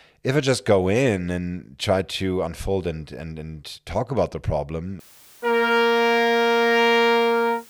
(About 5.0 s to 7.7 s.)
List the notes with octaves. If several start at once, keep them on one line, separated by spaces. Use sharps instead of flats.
A#3 A#4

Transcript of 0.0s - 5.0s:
if I just go in and try to unfold and, and, and talk about the problem,